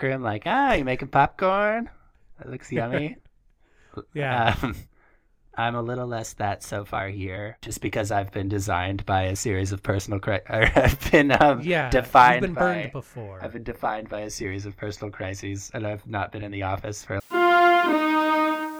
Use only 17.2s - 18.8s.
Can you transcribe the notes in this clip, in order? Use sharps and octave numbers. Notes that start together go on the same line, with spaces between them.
F4
D#4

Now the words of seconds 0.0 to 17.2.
room, like, ah, you making popcorn? That looks yummy. Yeah. um, I'm a little less that so far here, just because I've been designed by a series of personal cri- or I've been um, yeah. defined been by burned before. I've been defined by a series of personal crises, and I've not been in the office for